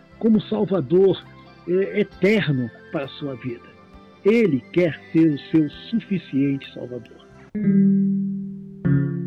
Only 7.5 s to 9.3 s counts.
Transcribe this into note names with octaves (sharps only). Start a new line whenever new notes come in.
G#3
D#3 G3
C#3 F3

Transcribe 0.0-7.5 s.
como Salvador é, eterno para a sua vida. Ele quer ser o seu suficiente Salvador.